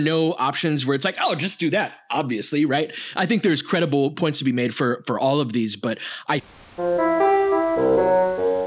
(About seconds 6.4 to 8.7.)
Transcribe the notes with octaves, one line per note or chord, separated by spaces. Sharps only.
F3
E4
G4
E4
C2
F#3
F#2